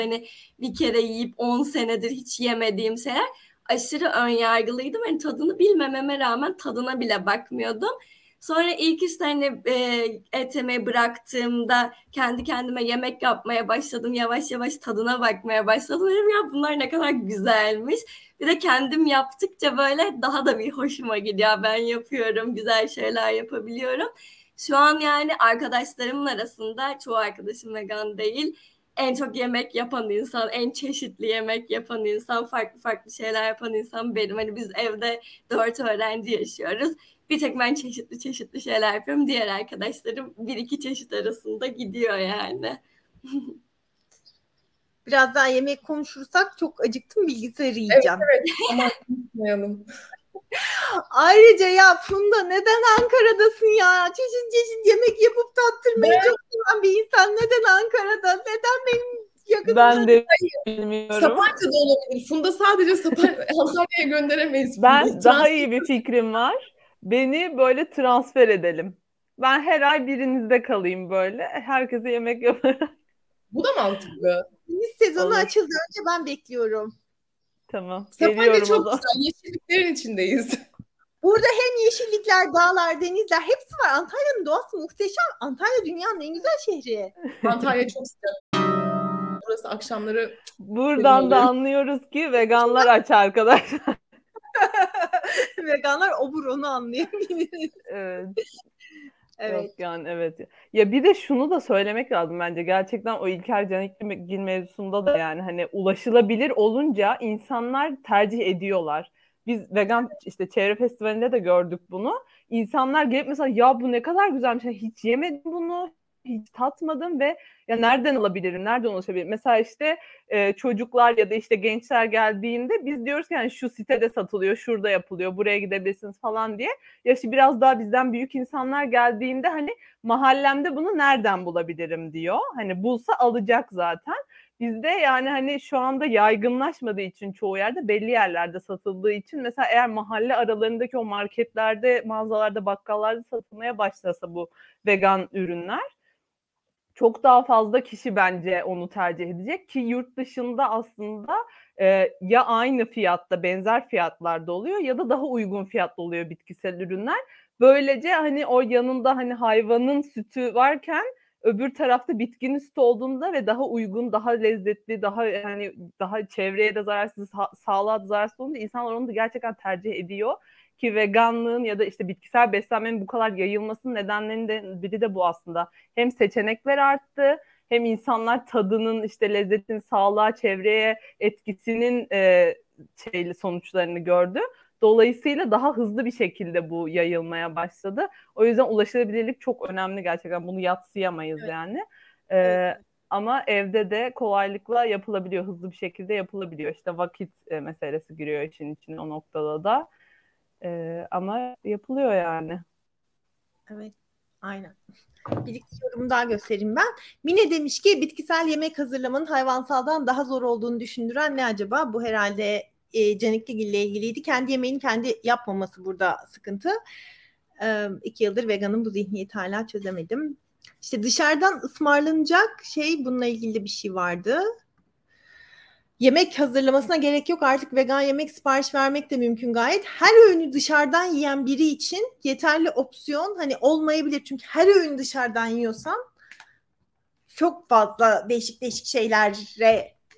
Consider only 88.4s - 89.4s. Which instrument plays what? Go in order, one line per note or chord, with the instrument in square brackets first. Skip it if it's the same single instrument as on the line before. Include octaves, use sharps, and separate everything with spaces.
[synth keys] C#3 F#3 G3 D#4 D#5 E5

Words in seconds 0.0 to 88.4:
Hani bir kere yiyip 10 senedir hiç yemediğim şeyler. Aşırı ön yargılıydım. Hani tadını bilmememe rağmen tadına bile bakmıyordum. Sonra ilk işte hani e, et yemeyi bıraktığımda kendi kendime yemek yapmaya başladım. Yavaş yavaş tadına bakmaya başladım. Dedim ya bunlar ne kadar güzelmiş. Bir de kendim yaptıkça böyle daha da bir hoşuma gidiyor. Ben yapıyorum, güzel şeyler yapabiliyorum. Şu an yani arkadaşlarımın arasında çoğu arkadaşım vegan değil. En çok yemek yapan insan, en çeşitli yemek yapan insan, farklı farklı şeyler yapan insan benim. Hani biz evde dört öğrenci yaşıyoruz. Bir tek ben çeşitli çeşitli şeyler yapıyorum. Diğer arkadaşlarım bir iki çeşit arasında gidiyor yani. Biraz daha yemek konuşursak çok acıktım bilgisayarı yiyeceğim. Evet ama unutmayalım. Ayrıca ya Funda neden Ankara'dasın ya? Çeşit çeşit yemek yapıp tattırmayı çok seven bir insan. Neden Ankara'da? Neden benim yakınımda? Ben de bilmiyorum. Sapanca'da olabilir. Funda sadece Sapanca Antalya'ya gönderemeyiz. Ben daha iyi bir fikrim var. Beni böyle transfer edelim. Ben her ay birinizde kalayım böyle. Herkese yemek yaparım. Bu da mantıklı. Deniz sezonu Olur. açıldı. Önce ben bekliyorum. Tamam. Sapanca çok güzel. Yeşilliklerin içindeyiz. Burada hem yeşillikler, dağlar, denizler hepsi var. Antalya'nın doğası muhteşem. Antalya dünyanın en güzel şehri. Antalya çok sıcak.